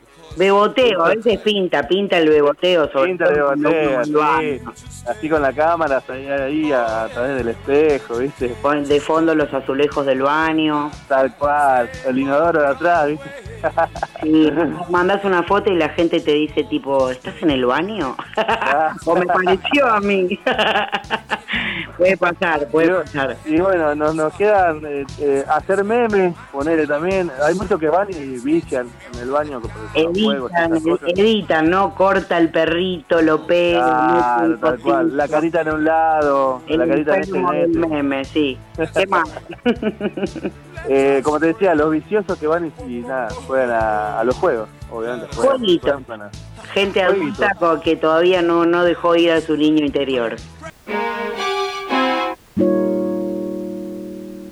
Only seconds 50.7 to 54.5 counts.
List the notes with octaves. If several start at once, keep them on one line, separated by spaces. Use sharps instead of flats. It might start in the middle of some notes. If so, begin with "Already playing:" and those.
G#3 A#3
G4 F#5 G#5 D6
C4 E4 F#4 G#5
G3 A#3 D#4 F4 C#5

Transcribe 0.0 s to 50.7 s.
Beboteo, a veces pinta, pinta el beboteo. Sobre pinta de todo cuando uno boteo, lo así, así con la cámara, ahí, ahí a, a través del espejo, viste, Pon de fondo los azulejos del baño. tal cual, el inodoro de atrás, viste. Y mandas una foto y la gente te dice tipo, ¿estás en el baño? o me pareció a mí. puede pasar, puede pasar. Y bueno, nos, nos quedan eh, eh, hacer memes, ponerle también. Hay muchos que van y vician en el baño los juegos Editan, editan, ¿no? Corta el perrito, lo pega, Claro, tal cual. La carita en un lado, El la carita en este, este. meme, sí. ¿Qué más? Eh, como te decía, los viciosos que van y, y nada, juegan a, a los juegos, obviamente. Jueguito. Gente adulta que todavía no, no dejó ir a su niño interior.